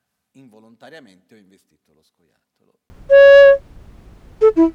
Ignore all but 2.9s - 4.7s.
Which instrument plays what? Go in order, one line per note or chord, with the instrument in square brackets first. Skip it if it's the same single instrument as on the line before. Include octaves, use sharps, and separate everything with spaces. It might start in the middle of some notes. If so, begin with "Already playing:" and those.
[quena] C#5
A4
E4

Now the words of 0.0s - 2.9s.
involontariamente ho investito lo scoiattolo.